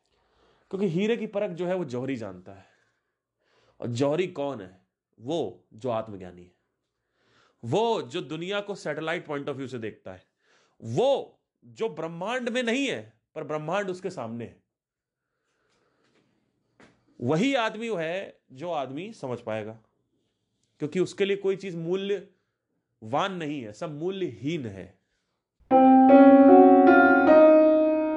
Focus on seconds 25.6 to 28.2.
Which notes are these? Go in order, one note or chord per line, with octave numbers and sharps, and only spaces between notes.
C4
C#4
F#4
F4
D#4